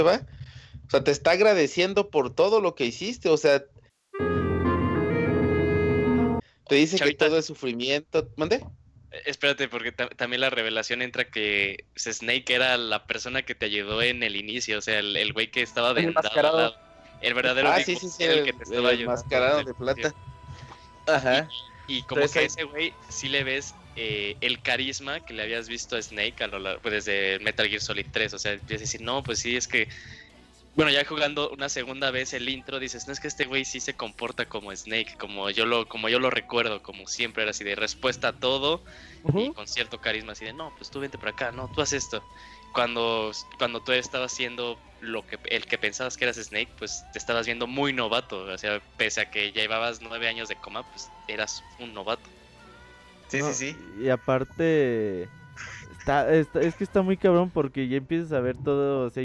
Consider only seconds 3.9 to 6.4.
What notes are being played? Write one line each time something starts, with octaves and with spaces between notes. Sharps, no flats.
G4
F2 G#4
F1
G4
F2
G4
F2 F4
G4
F1 F4
E3 G#4
F1 A#4
F1 G#4
F1 G#4
E3
F1
F1
E2
A#3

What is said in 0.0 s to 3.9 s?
va, o sea, te está agradeciendo por todo lo que hiciste, o sea,